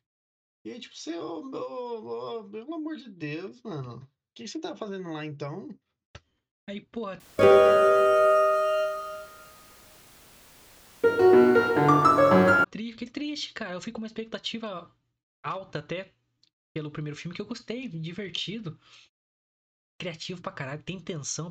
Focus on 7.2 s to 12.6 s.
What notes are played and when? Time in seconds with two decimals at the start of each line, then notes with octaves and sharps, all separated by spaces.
7.39 G4 B4 C#5 D#5 F6
11.04 A#4
11.19 F#4
11.33 B2
11.55 A#4
11.76 D3
11.88 D6
12.05 E6
12.18 C#5
12.31 F#2
12.48 F6